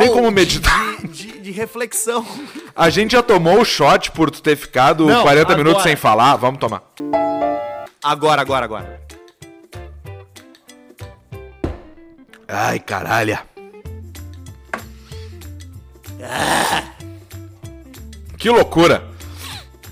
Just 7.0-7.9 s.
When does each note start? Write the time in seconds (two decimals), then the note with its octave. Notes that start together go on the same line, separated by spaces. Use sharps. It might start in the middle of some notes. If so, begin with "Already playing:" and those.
Already playing: D3 D4 F4
7.13 E5 G#5
7.41 D5 F5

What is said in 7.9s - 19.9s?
Agora, agora, agora. Ai, caralho. Que loucura.